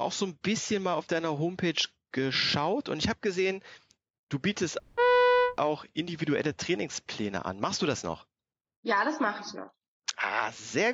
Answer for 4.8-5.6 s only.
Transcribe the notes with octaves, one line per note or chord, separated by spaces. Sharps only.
B4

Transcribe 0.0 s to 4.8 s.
auch so ein bisschen mal auf deiner Homepage geschaut und ich habe gesehen, du bietest